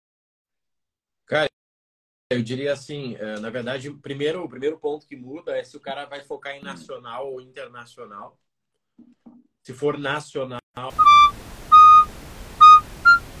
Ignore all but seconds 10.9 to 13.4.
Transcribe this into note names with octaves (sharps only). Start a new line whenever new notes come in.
D#6
D6
D#6
D#6
F6